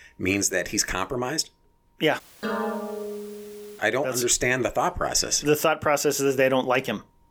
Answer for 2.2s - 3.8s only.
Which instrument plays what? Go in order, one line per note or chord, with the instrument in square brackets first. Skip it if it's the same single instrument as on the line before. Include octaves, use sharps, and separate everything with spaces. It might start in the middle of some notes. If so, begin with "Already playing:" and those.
[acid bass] G#3 [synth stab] A3 A#4 D5